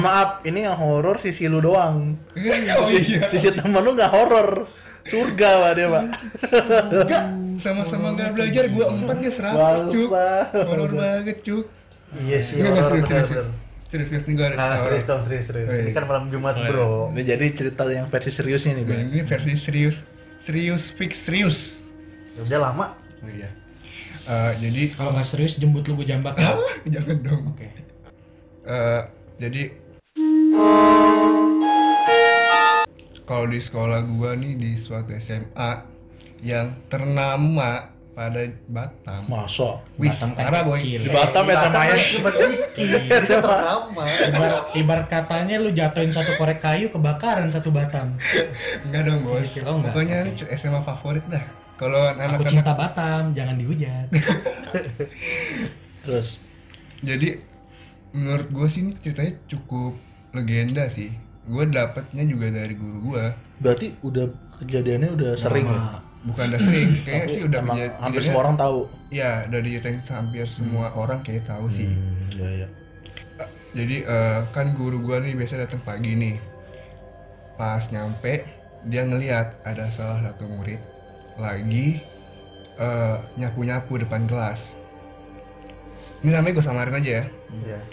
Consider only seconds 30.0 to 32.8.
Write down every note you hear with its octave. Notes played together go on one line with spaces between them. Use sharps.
D#4
G#3 A3
G#5
A#4 F5
A5 D#6